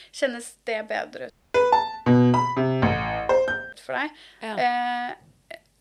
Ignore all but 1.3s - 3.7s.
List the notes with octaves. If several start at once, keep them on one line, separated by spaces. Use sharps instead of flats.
B4
A5
B2
B5
C3
A1
C5
G6